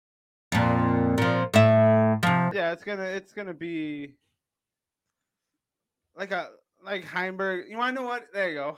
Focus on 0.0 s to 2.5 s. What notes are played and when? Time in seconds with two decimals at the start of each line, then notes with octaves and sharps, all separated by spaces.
0.52 F2 A#2
1.18 A#2 F3
1.54 A2 E5
2.23 C3 F3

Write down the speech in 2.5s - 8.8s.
yeah, it's gonna it's gonna be like a like Heimburg. You want to know what? There you go.